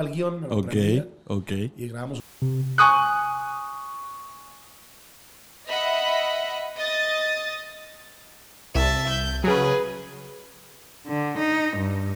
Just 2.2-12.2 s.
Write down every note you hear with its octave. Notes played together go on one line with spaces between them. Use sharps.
C3
G#5 C#6 D#6 F#6
D#5 E5 F#5 B5
D#5 D#6 A6
C2 E5 A5
G6
C#3 F#3 G#4 B4
D3
D#4
G2